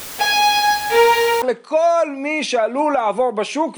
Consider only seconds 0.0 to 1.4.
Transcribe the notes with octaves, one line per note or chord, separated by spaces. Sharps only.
G#5
A#4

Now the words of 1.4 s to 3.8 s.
לכל מי שעלול לעבור בשוק